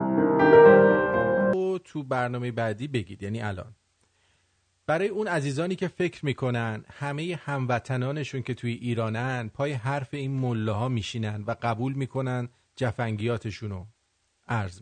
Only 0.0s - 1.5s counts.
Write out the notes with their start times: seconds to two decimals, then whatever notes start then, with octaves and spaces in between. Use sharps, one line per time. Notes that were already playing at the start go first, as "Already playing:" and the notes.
Already playing: C2
0.18 D#3
0.39 D#3 G4
0.53 A#4
0.65 G3 C5
0.89 D#2
1.14 A#2 C5
1.37 G3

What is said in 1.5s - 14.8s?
رو تو برنامه بعدی بگید. یعنی الان. برای اون عزیزانی که فکر می‌کنن همه هموطنانشون که توی ایرانن پای حرف این مله ها میشینن و قبول می‌کنن جفنگیاتشونو عرض